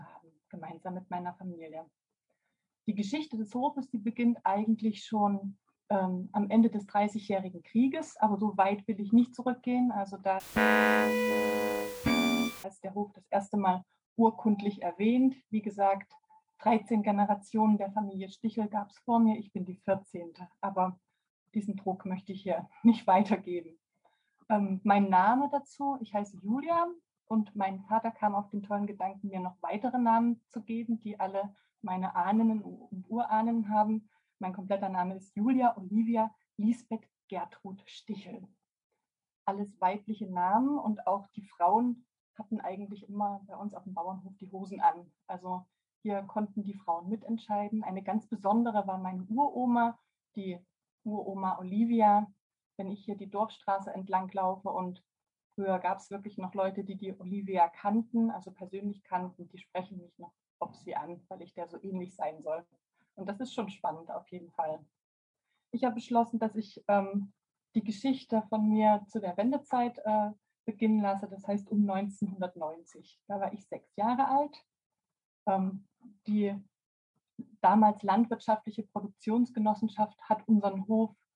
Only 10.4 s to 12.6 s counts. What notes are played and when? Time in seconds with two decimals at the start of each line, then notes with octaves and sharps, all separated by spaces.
10.56 G#2 A3 B4
11.28 G#2
12.06 E2 A#3 B3 C#4 D6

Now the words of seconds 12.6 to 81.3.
ist der Hof das erste Mal urkundlich erwähnt. Wie gesagt, 13 Generationen der Familie Stichel gab es vor mir. Ich bin die 14. Aber diesen Druck möchte ich hier nicht weitergeben. Ähm, mein Name dazu, ich heiße Julia und mein Vater kam auf den tollen Gedanken, mir noch weitere Namen zu geben, die alle meine Ahnen und Urahnen haben. Mein kompletter Name ist Julia Olivia Lisbeth Gertrud Stichel. Alles weibliche Namen und auch die Frauen hatten eigentlich immer bei uns auf dem Bauernhof die Hosen an. Also hier konnten die Frauen mitentscheiden. Eine ganz besondere war meine Uroma, die Uroma Olivia. Wenn ich hier die Dorfstraße entlang laufe und früher gab es wirklich noch Leute, die die Olivia kannten, also persönlich kannten, die sprechen mich noch auf sie an, weil ich der so ähnlich sein soll. Und das ist schon spannend auf jeden Fall. Ich habe beschlossen, dass ich ähm, die Geschichte von mir zu der Wendezeit äh, beginnen lasse, das heißt um 1990. Da war ich sechs Jahre alt die damals landwirtschaftliche Produktionsgenossenschaft hat unseren Hof